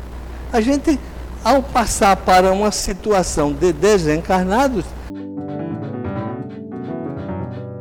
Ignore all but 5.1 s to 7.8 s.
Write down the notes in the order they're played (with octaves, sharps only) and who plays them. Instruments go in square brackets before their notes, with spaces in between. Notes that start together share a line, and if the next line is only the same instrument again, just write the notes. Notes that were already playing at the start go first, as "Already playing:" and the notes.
Already playing: [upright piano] G2 D4
B3
[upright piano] G2 [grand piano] D3
[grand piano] D3
[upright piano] A3
[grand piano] E3
[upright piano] A2 [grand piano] D3
[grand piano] C#3
[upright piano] B3
[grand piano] B2
[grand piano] G2 [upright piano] C#3
[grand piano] A2
[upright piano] A3
[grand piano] B2
[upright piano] G2
A3
[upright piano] F#2 [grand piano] B2
[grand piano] B2 [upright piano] E3
[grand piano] C#3 [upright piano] E3
[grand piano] G2
[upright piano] C#4
[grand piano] F#2
[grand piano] G2 [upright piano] B2
[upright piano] B3